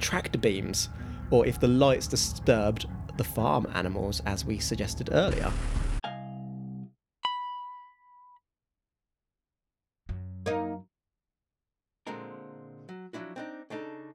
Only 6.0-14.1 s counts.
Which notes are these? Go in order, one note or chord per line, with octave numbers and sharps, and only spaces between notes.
C2 D#5 F5 G#5
B5
F#2 F#3
A#3 D#4
A#2 D3 G#3 C4 A#4 A#5
F#3
F3 F#3 D4 E4 F#4
C4 D4 D#4
C#3 D4 D#4 A4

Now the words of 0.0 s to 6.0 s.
tractor beams, or if the lights disturbed the farm animals, as we suggested earlier.